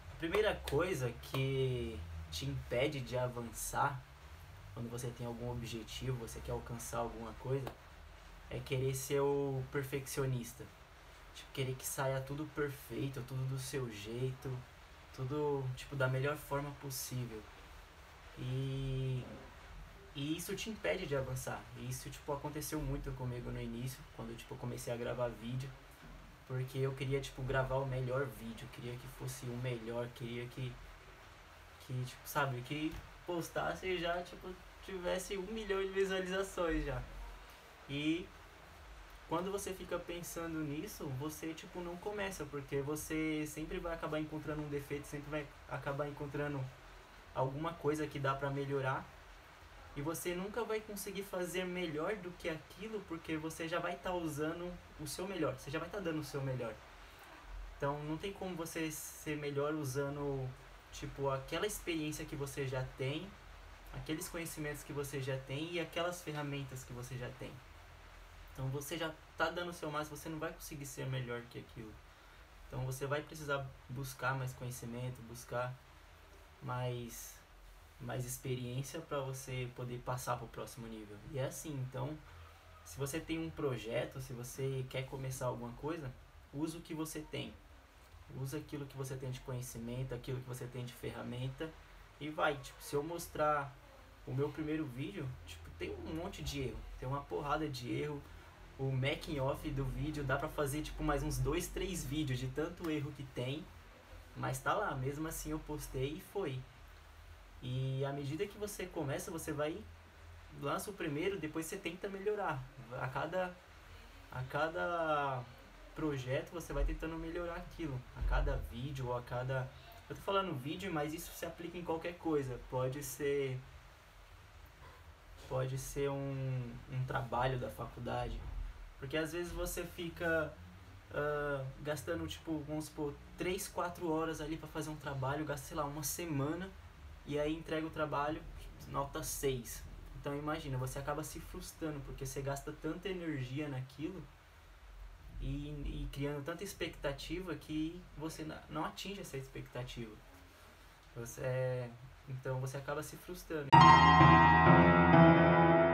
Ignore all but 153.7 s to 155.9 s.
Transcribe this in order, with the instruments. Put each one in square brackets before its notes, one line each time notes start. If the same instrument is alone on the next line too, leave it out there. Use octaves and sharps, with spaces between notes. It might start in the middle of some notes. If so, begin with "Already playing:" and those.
[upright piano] E2 A#5
C6
A#5
E2
F2
E3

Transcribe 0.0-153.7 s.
A primeira coisa que te impede de avançar quando você tem algum objetivo, você quer alcançar alguma coisa, é querer ser o perfeccionista. Tipo, querer que saia tudo perfeito, tudo do seu jeito, tudo tipo da melhor forma possível. E e isso te impede de avançar. E isso tipo aconteceu muito comigo no início, quando tipo comecei a gravar vídeo, porque eu queria tipo gravar o melhor vídeo, queria que fosse o melhor, queria que que tipo, sabe, que postasse e já tipo tivesse um milhão de visualizações já. E quando você fica pensando nisso, você tipo não começa, porque você sempre vai acabar encontrando um defeito, sempre vai acabar encontrando alguma coisa que dá para melhorar. E você nunca vai conseguir fazer melhor do que aquilo, porque você já vai estar tá usando o seu melhor, você já vai estar tá dando o seu melhor. Então não tem como você ser melhor usando tipo aquela experiência que você já tem, aqueles conhecimentos que você já tem e aquelas ferramentas que você já tem. Então você já está dando o seu máximo, você não vai conseguir ser melhor que aquilo. Então você vai precisar buscar mais conhecimento, buscar mais mais experiência para você poder passar para o próximo nível. E é assim, então, se você tem um projeto, se você quer começar alguma coisa, use o que você tem. Usa aquilo que você tem de conhecimento, aquilo que você tem de ferramenta e vai. Tipo, se eu mostrar o meu primeiro vídeo, tipo, tem um monte de erro, tem uma porrada de erro o making off do vídeo dá pra fazer tipo mais uns dois, três vídeos de tanto erro que tem. Mas tá lá, mesmo assim eu postei e foi. E à medida que você começa, você vai lança o primeiro, depois você tenta melhorar. A cada a cada projeto você vai tentando melhorar aquilo. A cada vídeo ou a cada eu tô falando vídeo, mas isso se aplica em qualquer coisa. Pode ser pode ser um, um trabalho da faculdade, porque às vezes você fica uh, gastando, tipo, vamos supor, 3, 4 horas ali para fazer um trabalho, gasta, sei lá, uma semana e aí entrega o trabalho, nota 6. Então imagina, você acaba se frustrando porque você gasta tanta energia naquilo e, e criando tanta expectativa que você não atinge essa expectativa. Você, é, então você acaba se frustrando.